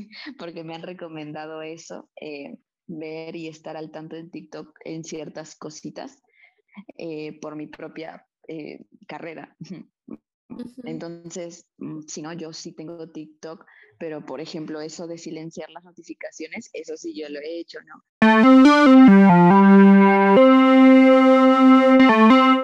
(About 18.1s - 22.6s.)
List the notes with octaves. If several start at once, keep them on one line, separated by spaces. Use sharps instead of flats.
A3
C4
D4
C4
G3
F3
G3
C4
C4
A3
C4